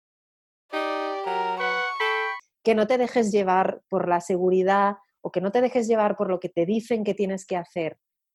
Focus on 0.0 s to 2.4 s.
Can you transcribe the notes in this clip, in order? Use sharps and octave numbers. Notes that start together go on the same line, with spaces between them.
D#4 G4 D5
F#3 A#4
B4 F#5 C#6
A4 G5 B5